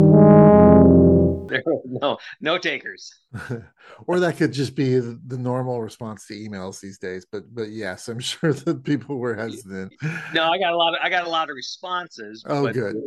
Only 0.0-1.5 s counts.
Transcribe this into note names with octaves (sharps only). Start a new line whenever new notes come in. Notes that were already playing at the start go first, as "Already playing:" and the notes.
Already playing: G2 D#3 G3
G#3
F2 C3 E3 G3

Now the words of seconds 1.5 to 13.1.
no no takers. Or that could just be the normal response to emails these days but but yes i'm sure that people were hesitant. No i got a lot of i got a lot of responses oh good.